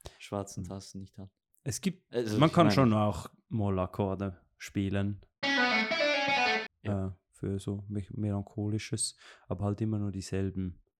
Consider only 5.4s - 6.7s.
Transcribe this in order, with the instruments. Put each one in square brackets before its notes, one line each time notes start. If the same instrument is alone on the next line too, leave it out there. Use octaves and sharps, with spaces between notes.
[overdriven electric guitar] C#4
B3
A3
E4
D4
C#4
C#4
B3
A3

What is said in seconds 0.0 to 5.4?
schwarzen Hm. Tasten nicht hat. Es gibt, Also, man kann meine- schon auch Mollakkorde spielen